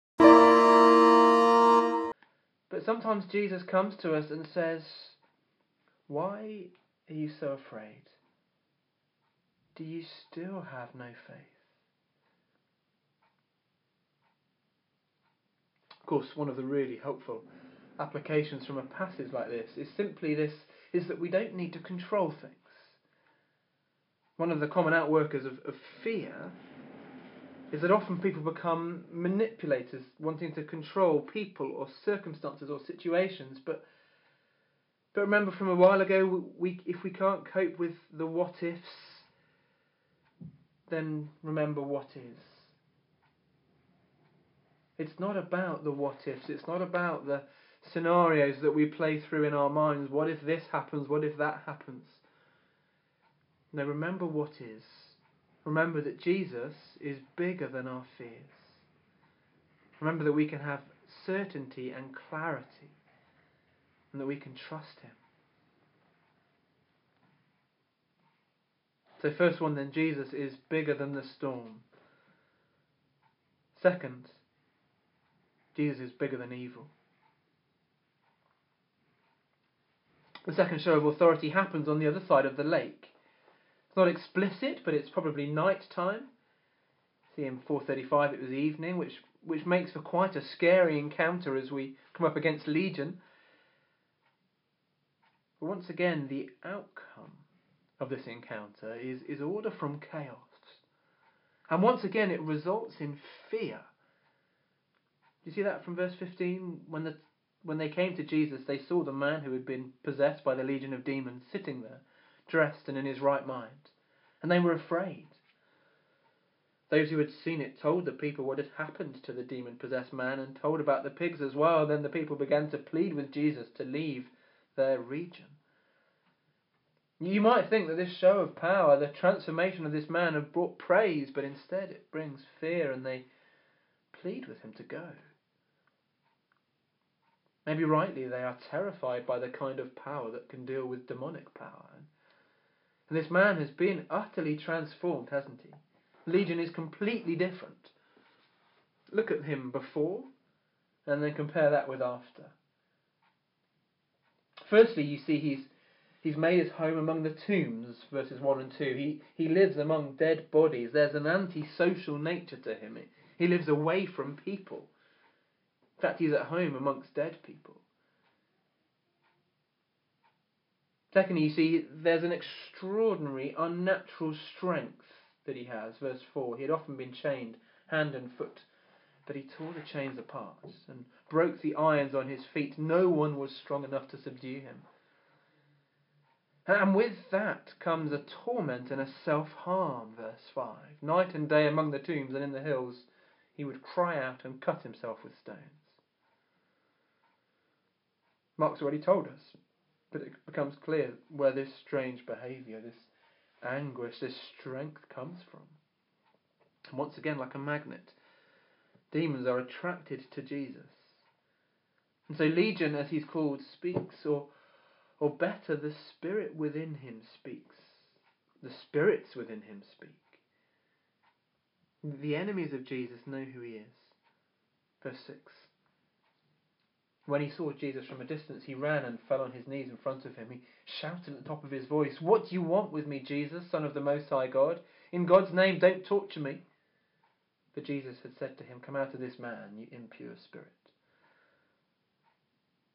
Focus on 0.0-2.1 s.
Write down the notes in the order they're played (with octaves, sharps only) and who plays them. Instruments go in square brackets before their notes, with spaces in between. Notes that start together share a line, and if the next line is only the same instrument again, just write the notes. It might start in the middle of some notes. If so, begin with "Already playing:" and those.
[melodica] A#3 F4 A#5 [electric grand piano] E4 D5